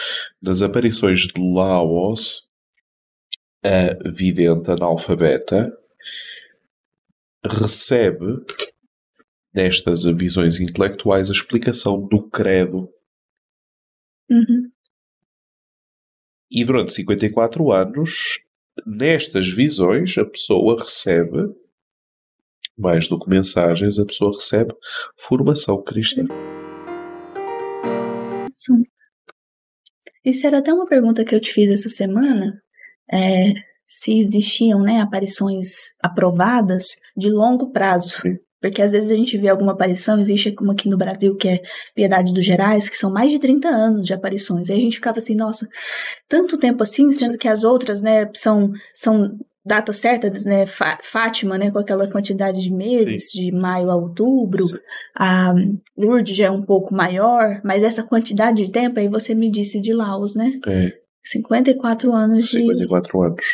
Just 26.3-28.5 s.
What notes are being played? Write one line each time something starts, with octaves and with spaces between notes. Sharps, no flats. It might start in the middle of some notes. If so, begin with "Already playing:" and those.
Already playing: F2 D#3 G3 A#4
F4
G4
A#4
G4
C2 A#2 G3 A#3 A#4
G4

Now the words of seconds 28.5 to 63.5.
Sim. Isso era até uma pergunta que eu te fiz essa semana. É, se existiam né, aparições aprovadas de longo prazo. Sim. Porque às vezes a gente vê alguma aparição, existe como aqui no Brasil, que é Piedade dos Gerais, que são mais de 30 anos de aparições. Aí a gente ficava assim, nossa, tanto tempo assim, sendo que as outras, né, são, são datas certas, né? Fátima, né? Com aquela quantidade de meses, Sim. de maio a outubro. Sim. A Lourdes já é um pouco maior, mas essa quantidade de tempo aí você me disse de Laos, né? É. 54 anos 54 de, anos.